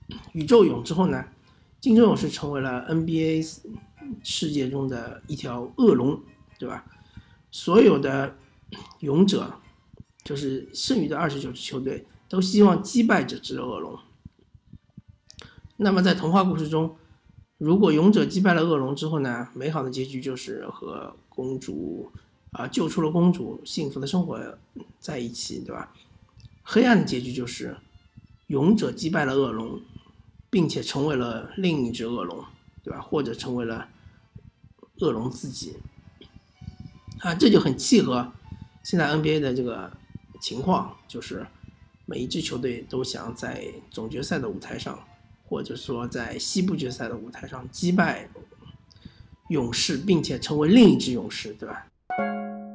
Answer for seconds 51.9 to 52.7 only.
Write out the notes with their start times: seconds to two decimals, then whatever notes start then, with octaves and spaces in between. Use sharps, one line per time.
52.10 F#5
52.18 G#3 C#5 F5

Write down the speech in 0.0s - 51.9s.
宇宙勇之后呢，金州勇士成为了 NBA 世界中的一条恶龙，对吧？所有的勇者，就是剩余的二十九支球队，都希望击败这只恶龙。那么在童话故事中。如果勇者击败了恶龙之后呢？美好的结局就是和公主啊救出了公主，幸福的生活在一起，对吧？黑暗的结局就是勇者击败了恶龙，并且成为了另一只恶龙，对吧？或者成为了恶龙自己啊，这就很契合 现在 NBA 的这个 情况，就是每一支球队都想在总决赛的舞台上。或者说，在西部决赛的舞台上击败勇士，并且成为另一支勇士，对吧？